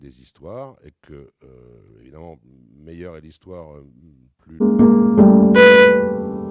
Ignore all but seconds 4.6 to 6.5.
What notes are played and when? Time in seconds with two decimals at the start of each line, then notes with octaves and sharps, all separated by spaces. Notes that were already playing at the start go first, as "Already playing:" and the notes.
Already playing: G#3 A#3
4.79 G#3 A#3
5.18 G3 A3
5.56 B4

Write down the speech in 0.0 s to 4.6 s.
des histoires et que, évidemment, meilleure est l'histoire, plus